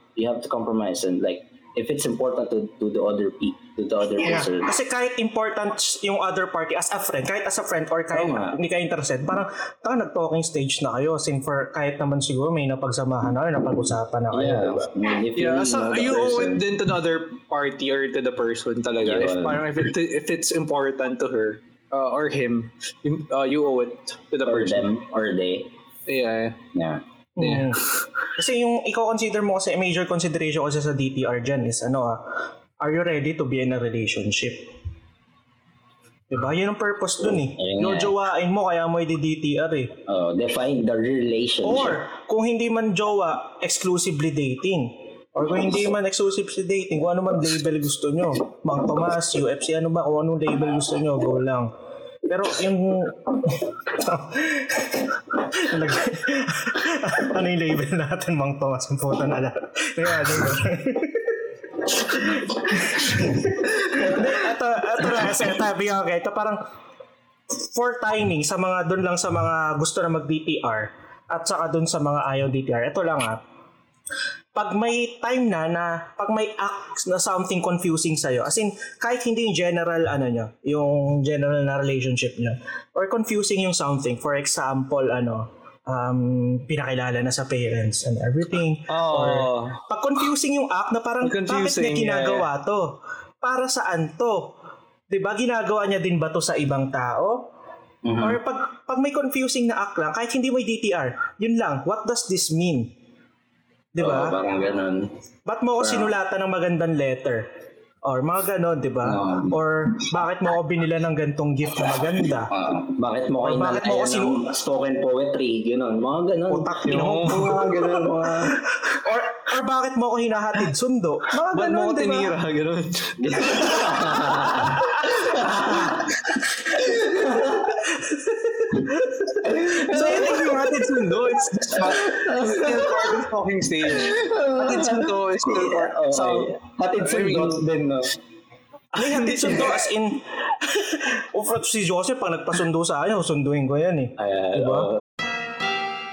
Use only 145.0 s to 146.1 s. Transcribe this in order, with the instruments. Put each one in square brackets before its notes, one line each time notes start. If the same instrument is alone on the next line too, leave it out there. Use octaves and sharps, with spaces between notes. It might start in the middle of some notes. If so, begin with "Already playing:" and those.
[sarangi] A#3 [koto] E5
[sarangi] G4 [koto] E5 F5